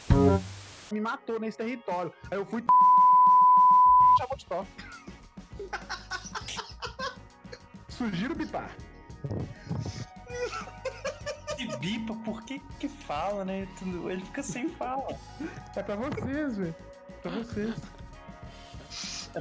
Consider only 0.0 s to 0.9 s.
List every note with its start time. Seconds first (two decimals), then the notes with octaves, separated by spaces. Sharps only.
0.09 F#2 C#3
0.25 G3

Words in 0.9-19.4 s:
me matou nesse território. Aí eu fui. Chamou de top. Sugiro bipar. e bipa, por que que fala, né? Ele fica sem fala. É pra vocês, velho. Pra vocês. É